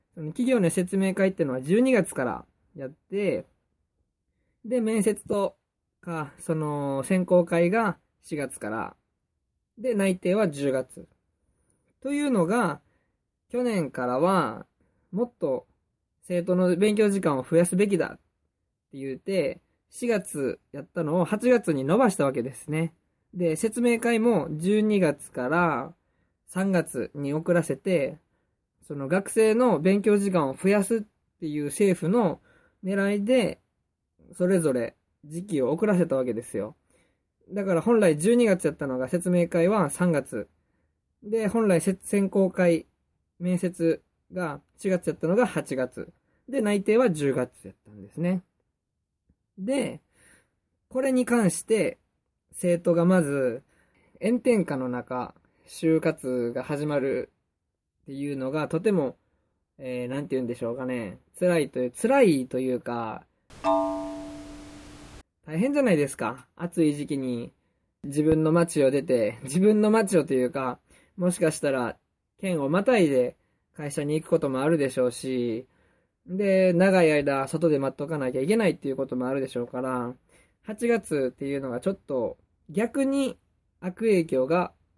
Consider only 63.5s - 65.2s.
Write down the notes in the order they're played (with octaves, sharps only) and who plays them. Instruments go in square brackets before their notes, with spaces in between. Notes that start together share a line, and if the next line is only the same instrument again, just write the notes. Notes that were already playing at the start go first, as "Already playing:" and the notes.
[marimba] D4 E5 G#5 A#5 C6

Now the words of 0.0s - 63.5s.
企業の説明会っていうのは12月からやって、で、面接と か、その、選考会が4月から、で、内定は10月。というのが、去年からは、もっと生徒の勉強時間を増やすべきだっ て言って、4月やったのを8月に伸ばしたわけですね。で、説明会も12月から 3月に遅らせて、その学生の勉強時間を増やすっていう政府の狙いで、それぞれ時期を遅らせたわけですよ。だから本来12月やったのが説明会は3月。で、本来選考会、面接 が4月やったのが8月。で、内定は10月やったんですね。で、これに関して、生徒がまず、炎天下の中、就活が始まるっていうのがとても、えー、なんて言うんでしょうかね。辛いという、辛いというか、